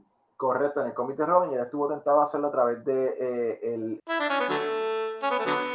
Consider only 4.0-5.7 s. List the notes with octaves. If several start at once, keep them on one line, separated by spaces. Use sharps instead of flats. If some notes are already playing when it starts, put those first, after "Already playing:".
E4
D4
C#4
B3
D3 F#3 A3
C#4
B3
A3
D3 F#3 B3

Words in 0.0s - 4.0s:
correcto, en el comité Robin, él estuvo tentado a hacerlo a través de eh, el,